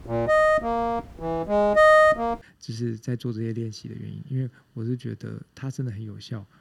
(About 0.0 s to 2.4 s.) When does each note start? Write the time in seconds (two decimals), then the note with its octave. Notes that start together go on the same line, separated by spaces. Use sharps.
0.06 A#2
0.28 D#5
0.62 A#3
1.20 E3
1.47 G#3
1.76 D#5
2.17 A#3